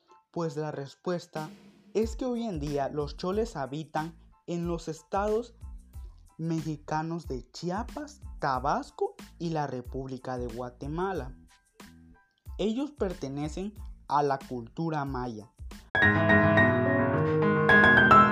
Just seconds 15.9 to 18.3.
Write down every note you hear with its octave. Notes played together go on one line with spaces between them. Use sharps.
G#6
G#2 A#6
E3
G#2 A#6
E3
B2 A#6
B2
C#4
C#2
D#3
D#3
G#3
D#3
G#3 G#6
B2 G#6
G#3 G6
G#3 E6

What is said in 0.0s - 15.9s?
pues la respuesta es que hoy en día los choles habitan en los estados mexicanos de Chiapas, Tabasco y la República de Guatemala. Ellos pertenecen a la cultura maya.